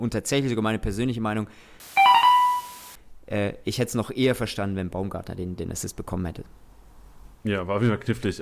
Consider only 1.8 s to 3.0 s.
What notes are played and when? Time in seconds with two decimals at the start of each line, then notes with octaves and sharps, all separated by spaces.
1.97 G5
2.06 B5
2.14 A#5
2.23 B5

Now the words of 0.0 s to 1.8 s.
Und tatsächlich sogar meine persönliche Meinung,